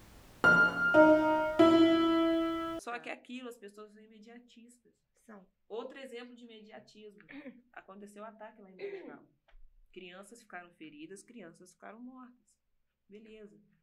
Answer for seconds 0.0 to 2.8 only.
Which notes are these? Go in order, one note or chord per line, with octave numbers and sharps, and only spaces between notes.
F6
D#4
E4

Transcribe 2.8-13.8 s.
Só que aquilo, as pessoas são imediatistas. São. Outro exemplo de imediatismo. Aconteceu o ataque lá em Portugal. Crianças ficaram feridas, crianças ficaram mortas. Beleza.